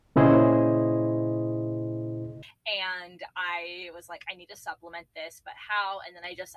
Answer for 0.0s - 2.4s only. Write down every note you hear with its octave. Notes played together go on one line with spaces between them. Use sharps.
A#2 C#3 E4 G#4 C5 D#5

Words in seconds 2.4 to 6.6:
and I was like I need to supplement this but how and then I just